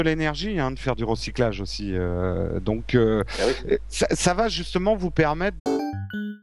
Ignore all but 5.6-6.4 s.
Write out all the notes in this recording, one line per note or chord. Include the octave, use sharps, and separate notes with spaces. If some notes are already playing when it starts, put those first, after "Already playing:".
C#4 E4 G4 A4 C#5 F#5
D4 G5
G2
G#3 F#6